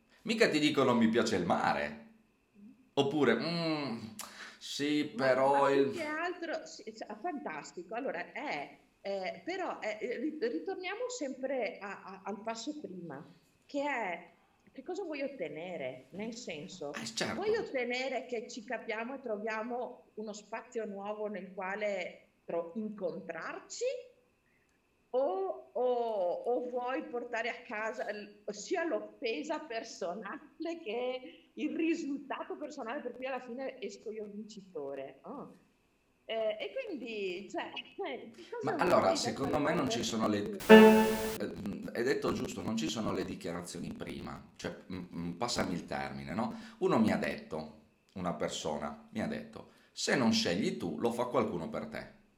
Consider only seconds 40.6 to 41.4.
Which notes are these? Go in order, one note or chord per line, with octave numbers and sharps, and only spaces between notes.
F#3 A3